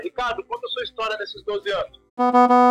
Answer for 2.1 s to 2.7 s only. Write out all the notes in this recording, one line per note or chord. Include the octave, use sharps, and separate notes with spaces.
B3
B3
B3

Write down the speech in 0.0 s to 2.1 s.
Ricardo, conta a sua história nesses 12 anos.